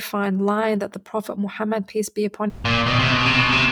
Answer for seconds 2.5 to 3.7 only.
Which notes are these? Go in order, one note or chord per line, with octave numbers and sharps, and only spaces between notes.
A#2
B2
C3
B2
C3
B2
C3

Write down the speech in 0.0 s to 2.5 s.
fine line that the Prophet Muhammad, peace be upon